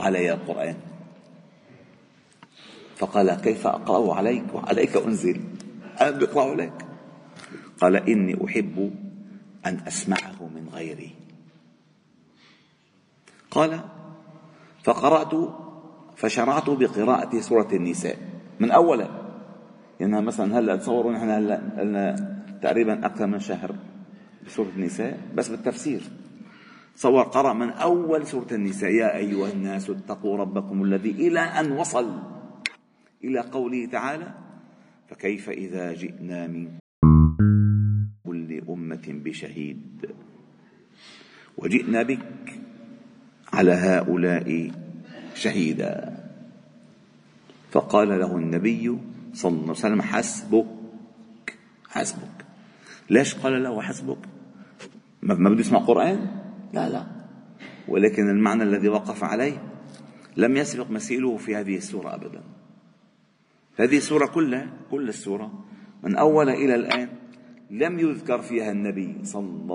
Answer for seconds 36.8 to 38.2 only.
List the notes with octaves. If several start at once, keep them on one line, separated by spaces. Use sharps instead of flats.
D#2
G#2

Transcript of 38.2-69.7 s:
كل أمة بشهيد؟ وجئنا بك على هؤلاء شهيدا. فقال له النبي صلى الله عليه وسلم حسبك حسبك. ليش قال له حسبك ما بده يسمع قرآن؟ لا لا. ولكن المعنى الذي وقف عليه لم يسبق مثيله في هذه السورة أبدا. هذه السورة كلها كل السورة من أول إلى الآن لم يذكر فيها النبي صلى